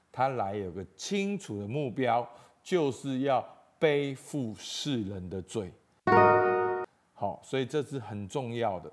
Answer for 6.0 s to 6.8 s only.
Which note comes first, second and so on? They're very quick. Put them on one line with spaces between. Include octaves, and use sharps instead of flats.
F#4 A#4 D#5